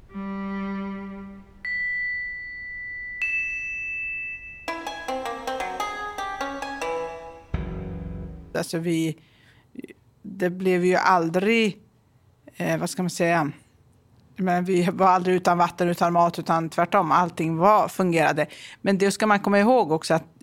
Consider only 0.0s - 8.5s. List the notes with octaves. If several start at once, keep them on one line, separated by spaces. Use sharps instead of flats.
G3
B6
E7
E4
G#5
C4
A#3
C4
F#3
G#4
G4
C#4
G#5
E3
F#1 C#2 F#2 E3